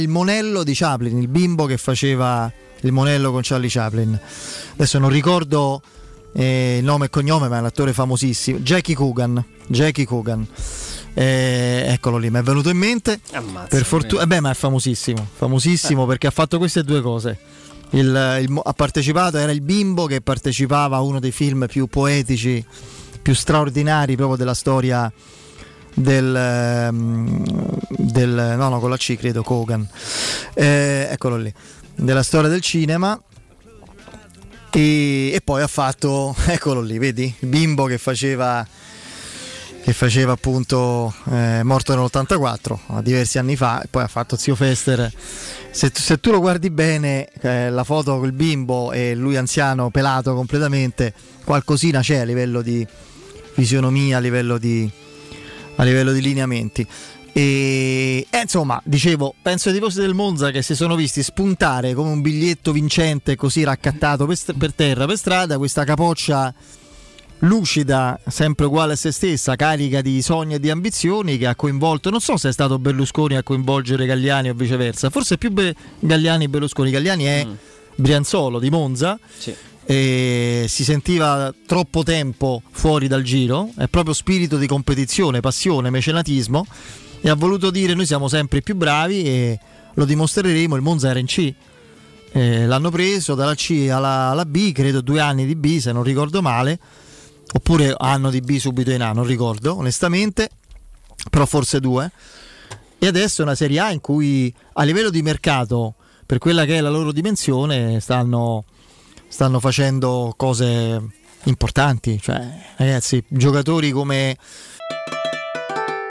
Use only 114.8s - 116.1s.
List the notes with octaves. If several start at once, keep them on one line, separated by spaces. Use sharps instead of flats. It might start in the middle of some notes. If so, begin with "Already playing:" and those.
Already playing: E5
D5
D5 E5
E5
D5
B4
G4
A4
G4